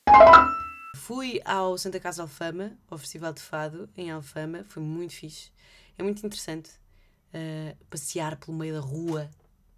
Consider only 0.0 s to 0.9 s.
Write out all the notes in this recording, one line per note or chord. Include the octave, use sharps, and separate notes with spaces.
G#5
C6
E5
B5
E6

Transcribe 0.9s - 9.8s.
Fui ao Santa Casa Alfama, ao Festival de Fado em Alfama, foi muito fixe. É muito interessante uh, passear pelo meio da rua